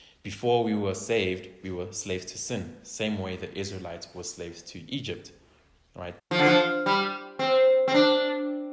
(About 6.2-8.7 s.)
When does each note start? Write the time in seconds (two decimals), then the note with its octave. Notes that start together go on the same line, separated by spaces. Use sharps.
6.31 F3
6.39 D3
6.46 F3
6.86 G3
7.39 C4
7.88 C4
7.94 D4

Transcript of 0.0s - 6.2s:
Before we were saved, we were slaves to sin. Same way the Israelites were slaves to Egypt. Right?